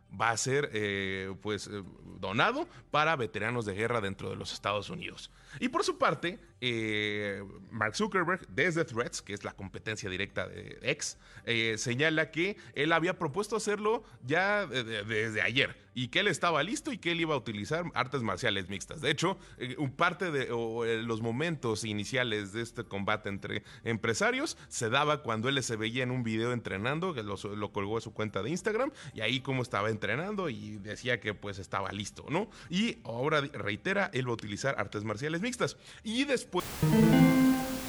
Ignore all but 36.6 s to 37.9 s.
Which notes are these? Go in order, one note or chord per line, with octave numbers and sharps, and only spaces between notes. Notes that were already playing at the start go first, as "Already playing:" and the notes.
D#3
A3
E3
C4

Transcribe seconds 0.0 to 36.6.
va a ser eh, pues eh, donado para veteranos de guerra dentro de los Estados Unidos. Y por su parte, eh, Mark Zuckerberg, desde Threads, que es la competencia directa de X, señala que él había propuesto hacerlo ya desde ayer y que él estaba listo y que él iba a utilizar artes marciales mixtas. De hecho, un parte de los momentos iniciales de este combate entre empresarios se daba cuando él se veía en un video entrenando, que lo, lo colgó a su cuenta de Instagram, y ahí como estaba entrenando y decía que pues estaba listo, ¿no? Y ahora reitera, él va a utilizar artes marciales mixtas. Y después,